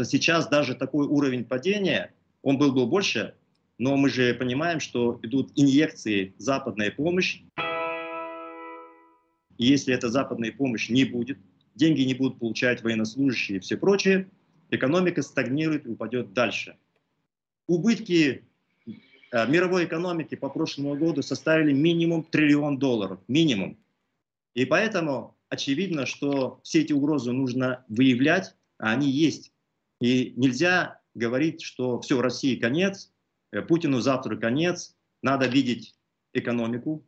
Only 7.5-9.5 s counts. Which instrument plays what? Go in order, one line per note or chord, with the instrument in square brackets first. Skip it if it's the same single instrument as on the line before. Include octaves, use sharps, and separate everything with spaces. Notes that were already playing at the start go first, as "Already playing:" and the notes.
[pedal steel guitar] E4 G#4 B4 E5